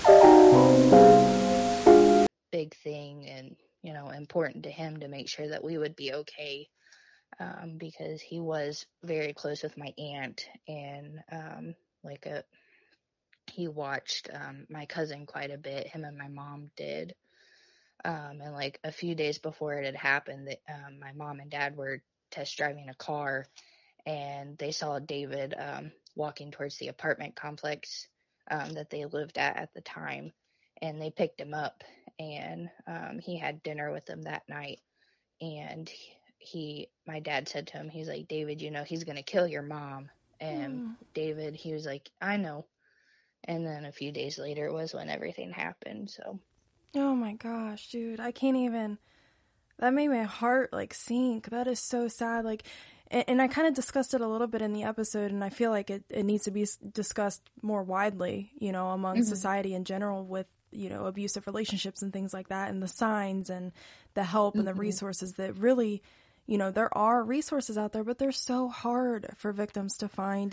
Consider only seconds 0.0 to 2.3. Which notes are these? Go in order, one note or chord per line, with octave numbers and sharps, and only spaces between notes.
G4 D5 D#5 F5 A5
B3 D#4 F#4 G5 G#5 A#5
C3 B3 C4 B4 C5
G3 B3 G#4 C5 F5
G#3 D4 F4 F#4 G#4 F5